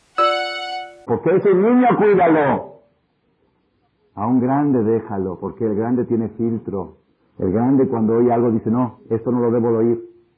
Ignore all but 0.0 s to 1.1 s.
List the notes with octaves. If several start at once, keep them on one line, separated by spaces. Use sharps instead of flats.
F4 A#4 D5 F#5 E6